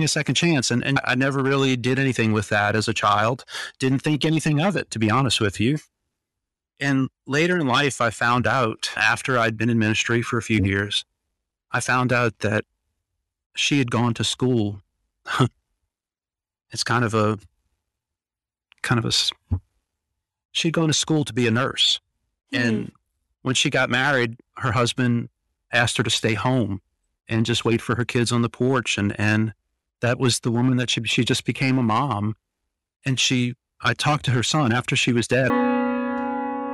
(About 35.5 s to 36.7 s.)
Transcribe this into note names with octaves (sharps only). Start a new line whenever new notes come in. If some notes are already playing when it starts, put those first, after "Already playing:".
Already playing: B3 C#4